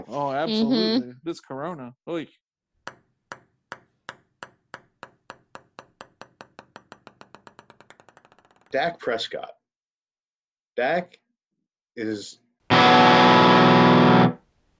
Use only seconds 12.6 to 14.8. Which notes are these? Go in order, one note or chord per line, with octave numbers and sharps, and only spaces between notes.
B2 E3 F#3 D4